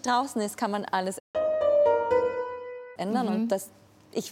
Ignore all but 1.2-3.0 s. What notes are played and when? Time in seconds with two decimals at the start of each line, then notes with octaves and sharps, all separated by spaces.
1.35 D#5
1.61 D5
1.86 A#4
2.11 B4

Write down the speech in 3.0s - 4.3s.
ändern. Und das, ich